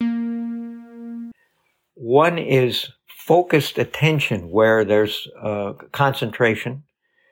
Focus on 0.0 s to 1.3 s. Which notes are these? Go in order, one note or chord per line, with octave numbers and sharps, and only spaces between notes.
A#3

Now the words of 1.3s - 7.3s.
One is focused attention where there's uh, concentration.